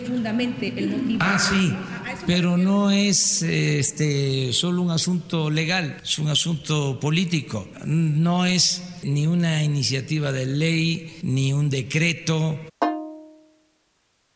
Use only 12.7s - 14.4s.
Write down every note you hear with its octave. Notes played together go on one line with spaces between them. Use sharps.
D#4 F4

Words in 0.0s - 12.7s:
fundamente el motivo. Ah, sí, pero no es este solo un asunto legal, es un asunto político. No es ni una iniciativa de ley, ni un decreto,